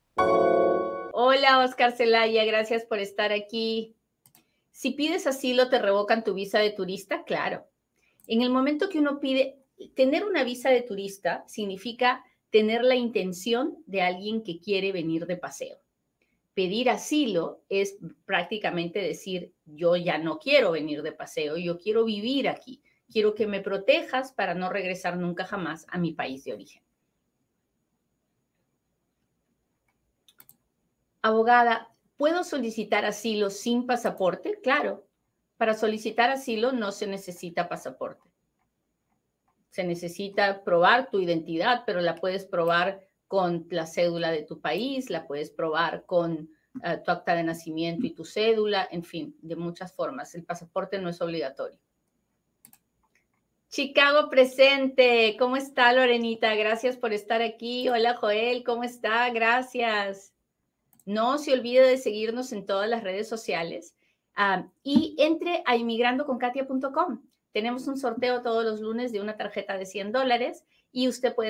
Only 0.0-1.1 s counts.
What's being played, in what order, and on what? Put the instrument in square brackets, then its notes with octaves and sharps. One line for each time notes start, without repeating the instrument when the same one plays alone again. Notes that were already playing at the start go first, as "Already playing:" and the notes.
[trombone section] F#2 A2 F3 [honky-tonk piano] F#5 C#6